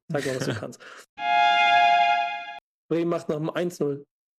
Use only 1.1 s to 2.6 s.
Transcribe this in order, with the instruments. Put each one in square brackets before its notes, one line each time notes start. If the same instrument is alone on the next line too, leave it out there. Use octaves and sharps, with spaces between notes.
[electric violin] F5 G#5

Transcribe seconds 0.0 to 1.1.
Zeig mal, was du kannst.